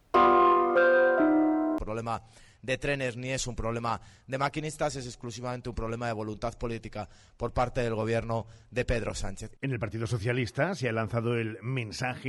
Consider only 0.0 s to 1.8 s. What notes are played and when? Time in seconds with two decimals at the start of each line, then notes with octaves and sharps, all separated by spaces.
0.14 G3 B3 F4
0.76 C5 F6 G6
1.18 D#4 E5